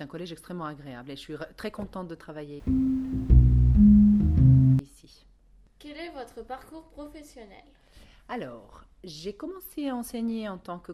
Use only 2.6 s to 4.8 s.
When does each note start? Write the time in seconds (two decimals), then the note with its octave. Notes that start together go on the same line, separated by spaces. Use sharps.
2.67 C4
3.13 A#1
3.30 B1
3.75 G#3
4.20 D#2
4.37 C3